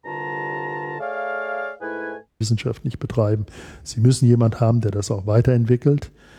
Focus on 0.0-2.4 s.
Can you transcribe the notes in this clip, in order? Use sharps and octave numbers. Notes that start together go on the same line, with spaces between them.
C2 G2 D3 F4 A5 A#5
A3 G#4 C#5 D5 F5
G#2 A3 E4 B4 G#5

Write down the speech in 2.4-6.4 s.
Wissenschaft nicht betreiben. Sie müssen jemand haben, der das auch weiterentwickelt,